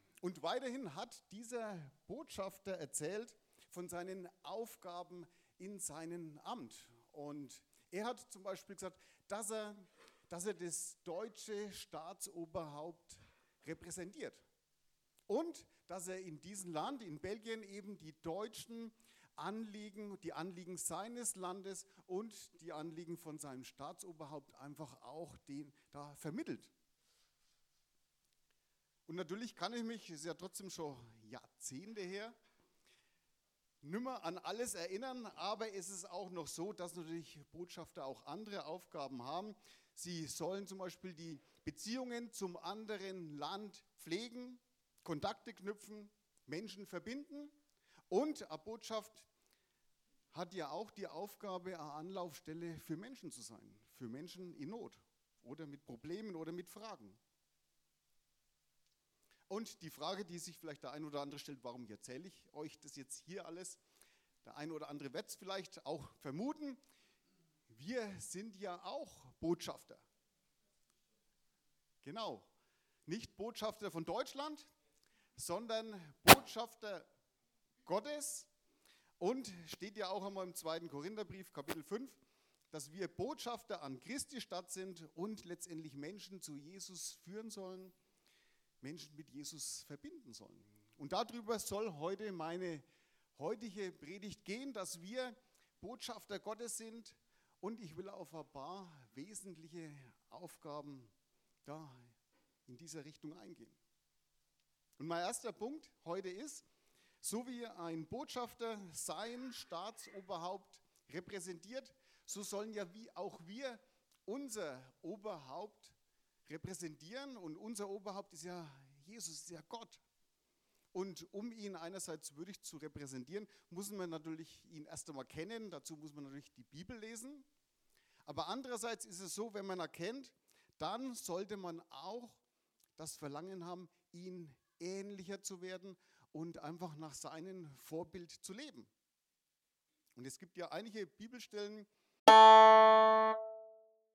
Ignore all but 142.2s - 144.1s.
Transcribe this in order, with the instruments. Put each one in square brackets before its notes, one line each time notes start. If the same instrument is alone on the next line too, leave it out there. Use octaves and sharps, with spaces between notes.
[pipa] A3